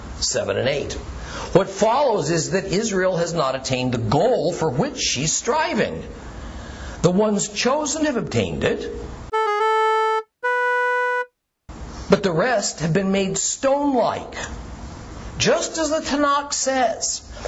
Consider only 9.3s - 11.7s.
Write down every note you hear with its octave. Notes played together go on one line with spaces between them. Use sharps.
A4
G#4
A4
B4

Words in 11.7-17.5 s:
but the rest have been made stone like. Just as the Tanakh says,